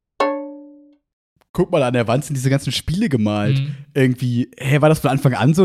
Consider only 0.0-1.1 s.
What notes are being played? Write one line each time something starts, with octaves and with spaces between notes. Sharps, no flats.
D4 C#5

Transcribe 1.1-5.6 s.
guck mal, an der Wand sind diese ganzen Spiele gemalt. Mhm. Irgendwie, hä, war das von Anfang an so?